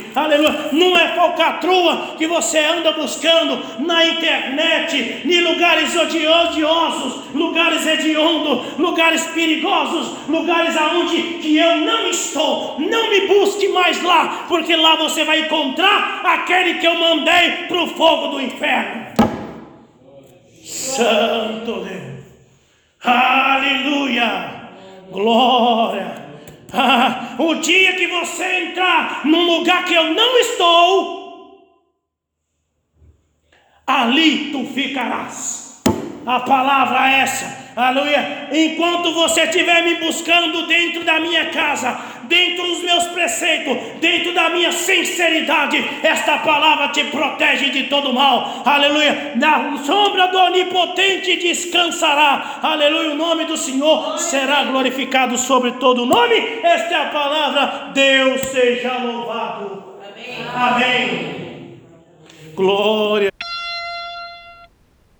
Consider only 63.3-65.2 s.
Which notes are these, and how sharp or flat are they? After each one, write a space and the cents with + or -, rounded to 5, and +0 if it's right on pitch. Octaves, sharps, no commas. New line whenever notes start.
F5 -25